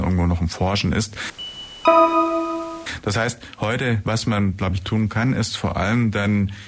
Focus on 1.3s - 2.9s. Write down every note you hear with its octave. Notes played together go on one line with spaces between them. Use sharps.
F#7
E4 E5 B5 D#6